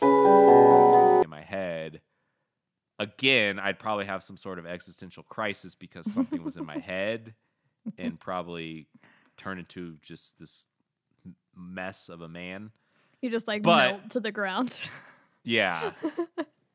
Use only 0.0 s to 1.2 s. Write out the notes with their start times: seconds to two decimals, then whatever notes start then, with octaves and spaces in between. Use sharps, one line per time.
0.02 C#3 B4
0.25 G3
0.47 B2
0.70 F#3
0.93 B3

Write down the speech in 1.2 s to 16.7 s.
in my head, again, I'd probably have some sort of existential crisis because something was in my head and probably turn into just this mess of a man. You just like But- melt to the ground. Yeah.